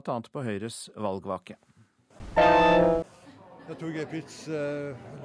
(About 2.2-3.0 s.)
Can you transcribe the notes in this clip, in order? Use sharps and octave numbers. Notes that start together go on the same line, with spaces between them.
E3 F3 D#4 D#5 F5 A5